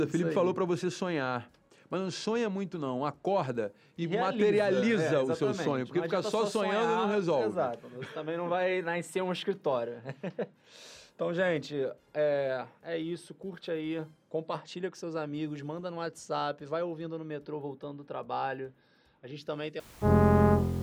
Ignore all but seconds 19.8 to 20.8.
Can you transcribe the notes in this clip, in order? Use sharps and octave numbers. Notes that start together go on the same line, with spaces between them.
F1 G#3